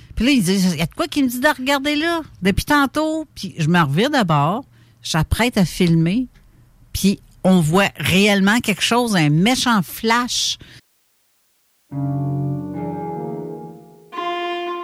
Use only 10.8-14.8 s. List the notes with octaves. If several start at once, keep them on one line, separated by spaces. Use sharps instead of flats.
F#2 C#3 D4
E3 G#4
D2 A#3
F4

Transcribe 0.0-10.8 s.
Puis là, il dit, il y a de quoi qui me dit de regarder là, depuis tantôt. Puis je me revire d'abord, j'apprête à filmer, puis on voit réellement quelque chose, un méchant flash